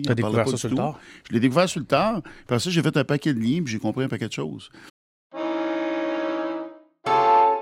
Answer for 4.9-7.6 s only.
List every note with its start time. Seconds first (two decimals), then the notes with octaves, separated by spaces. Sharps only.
5.34 E3 C#4 D#4
7.06 C#4 F4 G4 A4 C#5